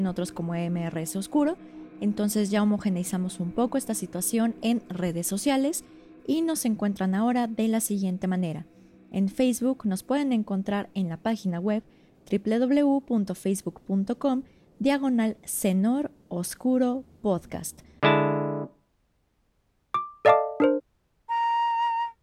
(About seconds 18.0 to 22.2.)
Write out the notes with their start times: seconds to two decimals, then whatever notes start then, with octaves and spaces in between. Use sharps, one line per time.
18.03 D3 G#3 E4 A5
19.94 D6
20.25 A4 D5 D#5 F5 A5 D6
20.60 D4 A#4 C5
21.29 A#5